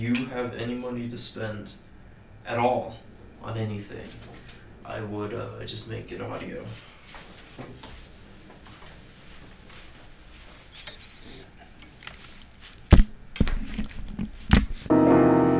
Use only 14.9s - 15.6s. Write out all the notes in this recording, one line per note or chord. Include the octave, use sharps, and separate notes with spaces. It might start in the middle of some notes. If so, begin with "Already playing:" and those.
Already playing: E2 C3 F3 A#3 D#4
E2 C3 F3 A#3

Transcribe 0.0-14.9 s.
you have any money to spend at all on anything, I would uh, just make it audio.